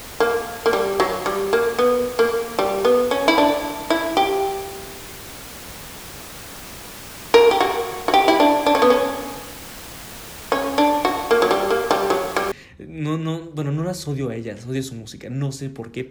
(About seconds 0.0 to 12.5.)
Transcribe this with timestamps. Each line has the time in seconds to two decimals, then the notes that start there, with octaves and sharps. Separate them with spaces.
0.20 A#3
0.66 A#3
0.73 G3
1.00 F#3
1.26 G3
1.53 A#3
1.79 B3
2.19 A#3
2.59 G3
2.85 B3
3.11 C#4
3.28 E4
3.38 D4
3.90 E4
4.17 G4
7.34 A#4
7.51 G4
7.60 F#4
8.08 F#4
8.14 G4
8.28 E4
8.40 D4
8.66 D4
8.75 C#4
8.82 B3
8.90 C#4
10.52 C#4
10.78 D4
11.05 F#4
11.31 A#3
11.42 F#3
11.51 G3
11.70 A#3
11.91 G3
12.10 F#3
12.36 G3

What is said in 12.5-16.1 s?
No, no, bueno, no las odio a ellas. Odio su música. No sé por qué.